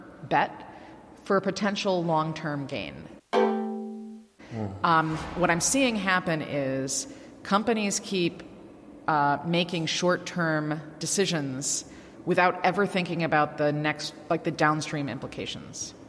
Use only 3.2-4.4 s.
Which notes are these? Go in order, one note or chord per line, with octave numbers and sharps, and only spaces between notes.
A3 G4 B4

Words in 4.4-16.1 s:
Mm. Um, what I'm seeing happen is companies keep uh, making short term decisions without ever thinking about the next, like the downstream implications.